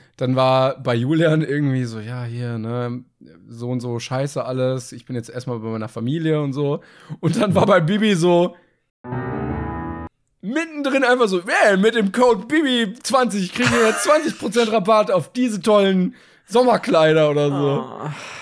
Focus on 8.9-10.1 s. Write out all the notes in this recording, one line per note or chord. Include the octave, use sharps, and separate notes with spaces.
B2
C2 C3
D2 D3
E2 E3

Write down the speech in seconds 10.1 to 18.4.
mittendrin einfach so, wer mit dem Code Bibi20 kriegen wir jetzt 20% Rabatt auf diese tollen Sommerkleider oder so. Oh,